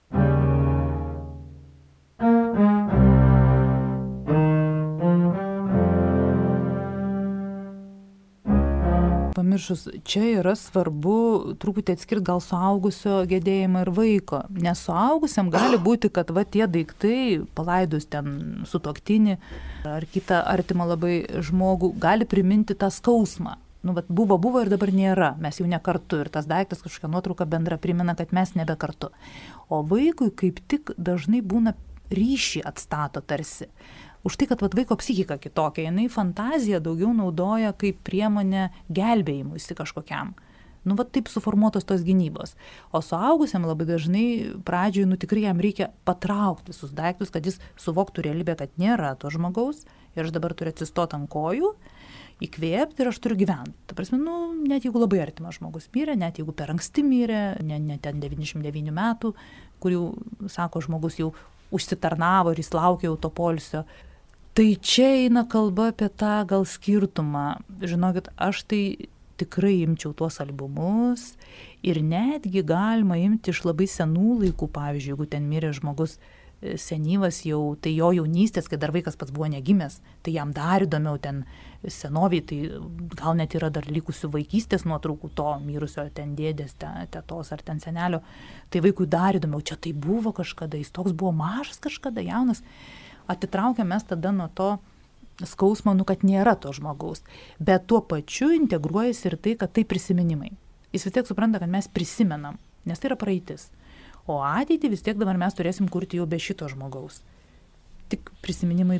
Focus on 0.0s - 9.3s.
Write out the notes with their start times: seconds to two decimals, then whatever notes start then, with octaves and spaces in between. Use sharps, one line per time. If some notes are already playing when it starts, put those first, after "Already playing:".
0.12 D#2 C#3 G3
2.21 A#3
2.54 G#3
2.90 C2 C3 G3
4.29 D#3
4.98 F3
5.33 G3
5.67 F2 C3 G3
8.46 C#2 C#3 G#3
8.80 F3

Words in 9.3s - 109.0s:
pamiršus, čia yra svarbu truputį atskirti gal suaugusio gedėjimą ir vaiko, nes suaugusiam gali būti, kad va tie daiktai, palaidus ten su toktinį ar kitą artimą labai žmogų, gali priminti tą skausmą. Nu, bet buvo, buvo ir dabar nėra, mes jau ne kartu ir tas daiktas kažkokia nuotrauka bendra primena, kad mes nebe kartu. O vaikui kaip tik dažnai būna ryšį atstato tarsi už tai, kad vat, vaiko psichika kitokia, jinai fantaziją daugiau naudoja kaip priemonę gelbėjimuisi kažkokiam. Nu, va taip suformuotos tos gynybos. O suaugusiam labai dažnai pradžioje, nu tikrai jam reikia patraukti visus daiktus, kad jis suvoktų realybę, kad nėra to žmogaus ir aš dabar turiu atsistoti ant kojų, įkvėpti ir aš turiu gyventi. Ta prasme, nu, net jeigu labai artimas žmogus mirė, net jeigu per anksti mirė, ne, ne ten 99 metų, kurių, sako, žmogus jau užsitarnavo ir jis laukia jau to polsio, Tai čia eina kalba apie tą gal skirtumą. Žinokit, aš tai tikrai imčiau tuos albumus ir netgi galima imti iš labai senų laikų, pavyzdžiui, jeigu ten mirė žmogus senyvas jau, tai jo jaunystės, kai dar vaikas pats buvo negimęs, tai jam dar įdomiau ten senoviai, tai gal net yra dar likusių vaikystės nuotraukų to mirusio ten dėdės, tetos ar ten senelio, tai vaikui dar įdomiau, čia tai buvo kažkada, jis toks buvo mažas kažkada, jaunas atitraukiam mes tada nuo to skausmo, nu, kad nėra to žmogaus. Bet tuo pačiu integruojasi ir tai, kad tai prisiminimai. Jis vis tiek supranta, kad mes prisimenam, nes tai yra praeitis. O ateitį vis tiek dabar mes turėsim kurti jau be šito žmogaus. Tik prisiminimai